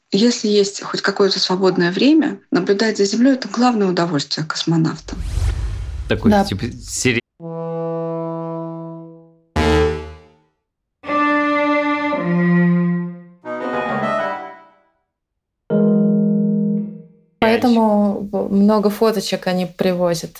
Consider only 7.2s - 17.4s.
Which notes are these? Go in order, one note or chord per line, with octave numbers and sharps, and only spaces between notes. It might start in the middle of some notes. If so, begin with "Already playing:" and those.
E3
D#2 A4
D4
F3
B2 D#4
B3 C4 F#4 D#5
D#2 B4 G#5
C#2 A#3 C#5
D4 D#5 E5
G3 E4 F#5 F#6
E3 F#3 G#3 A#4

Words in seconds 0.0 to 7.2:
если есть хоть какое-то свободное время, наблюдать за Землей— это главное удовольствие космонавта. такой Да, типа сериальчик.